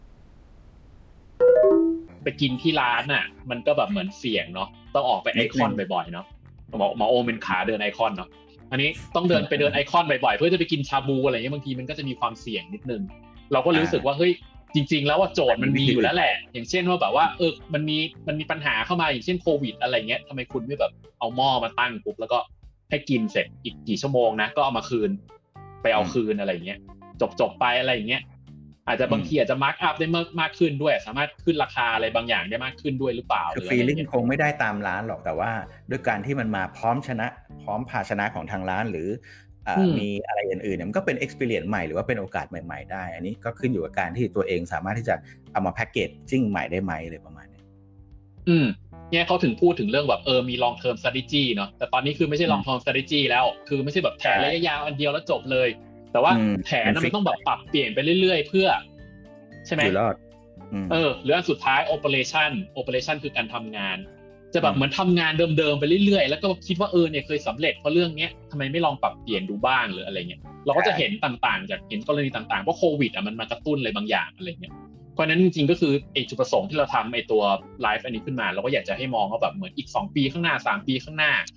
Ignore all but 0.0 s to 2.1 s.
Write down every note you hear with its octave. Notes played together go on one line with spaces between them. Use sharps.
B4
C5
D#5
G4
E4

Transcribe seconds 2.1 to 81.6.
ไปกินที่ร้านน่ะ มันก็แบบเหมือนเสี่ยงเนาะต้องออกไปไอคอนบ่อยๆเนาะหมอหมอโอเป็นขาเดินไอคอนเนาะอันนี้ต้องเดินไปเดินไอคอนบ่อยๆเพื่อจะไปกินชาบูอะไรเงี้ยบางทีมันก็จะมีความเสี่ยงนิดนึงเราก็รู้สึกว่าเฮ้ยจริง ๆ แล้วว่าโจทย์มันมีอยู่แล้วแหละ อย่างเช่นว่าแบบว่าเออมันมีมันมีปัญหาเข้ามาอย่างเช่นโควิด อะไรเงี้ยทำไมคุณไม่แบบเอาหม้อมาตั้งปุ๊บแล้วก็ให้กินเสร็จอีกกี่ชั่วโมงนะก็เอามาคืนไปเอาคืนอะไรเงี้ยจบจบไปอะไรเงี้ย อาจจะบางทีอาจจะ mark up ได้มากมากขึ้นด้วย สามารถขึ้นราคาอะไรบางอย่างได้มากขึ้นด้วยหรือเปล่าคือ feelingคงไม่ได้ตามร้านหรอกแต่ว่า ด้วยการที่มันมาพร้อมชนะพร้อมภาชนะของทางร้านหรือ มีอะไรอื่นๆเนี่ยมันก็เป็น experience ใหม่หรือว่าเป็นโอกาสใหม่ๆได้ อันนี้ก็ขึ้นอยู่กับการที่ตัวเองสามารถที่จะ เอามาแพ็กเกจจิ้งใหม่ได้ไหมเลยประมาณนี้อืม เนี่ยเขาถึงพูดถึงเรื่องแบบเออมี long term strategy เนาะแต่ตอนนี้คือไม่ใช่ long term strategy แล้ว คือไม่ใช่แบบแผนระยะยาวอันเดียวแล้วจบเลย แต่ว่าแผนมันต้องแบบปรับเปลี่ยนไปเรื่อยๆ เพื่อใช่ไหมรอด เออหรืออันสุดท้าย operation operation คือการทำงาน จะแบบเหมือนทำงานเดิมๆไปเรื่อยๆ แล้วก็คิดว่าเออเนี่ยเคยสำเร็จเพราะเรื่องเนี้ยทำไมไม่ลองปรับเปลี่ยนดูบ้างหรืออะไรเงี้ยเราก็จะเห็นต่างๆ จากเห็นกรณีต่างๆเพราะโควิดอะมันมากระตุ้นอะไรบางอย่างอะไรเงี้ยเพราะนั้นจริงๆก็คือไอจุดประสงค์ที่เราทำไอตัวไลฟ์อันนี้ขึ้นมา เราก็อยากจะให้มองว่าแบบเหมือนอีกสองปีข้างหน้าสามปีข้างหน้า